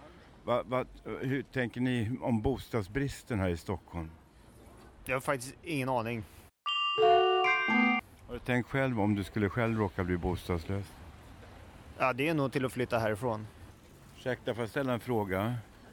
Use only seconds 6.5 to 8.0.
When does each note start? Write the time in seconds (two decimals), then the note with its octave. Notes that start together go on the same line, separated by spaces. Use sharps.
6.66 D6 F7 G7
6.98 F#4 A4 F5
7.44 C6 G6 C7 D7
7.68 A3 B3 A5